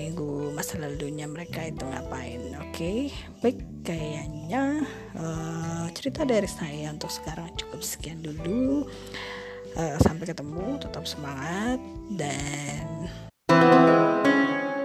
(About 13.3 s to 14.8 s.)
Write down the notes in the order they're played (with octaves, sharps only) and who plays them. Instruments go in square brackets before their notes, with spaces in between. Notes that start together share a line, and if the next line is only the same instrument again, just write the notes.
[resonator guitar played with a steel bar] E3 [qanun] C4
[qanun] B3
C4
[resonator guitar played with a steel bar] G#3
C#4